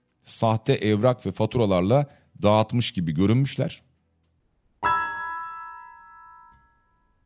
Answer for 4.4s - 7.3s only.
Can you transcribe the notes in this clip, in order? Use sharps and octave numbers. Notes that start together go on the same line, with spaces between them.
A#5 B5 E6 G#6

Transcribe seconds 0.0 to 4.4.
sahte evrak ve faturalarla dağıtmış gibi görünmüşler.